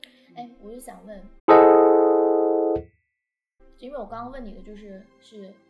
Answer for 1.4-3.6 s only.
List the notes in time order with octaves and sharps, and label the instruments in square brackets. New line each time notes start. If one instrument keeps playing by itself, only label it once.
[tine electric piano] E4 G#4 A4 C5 D#5 F#5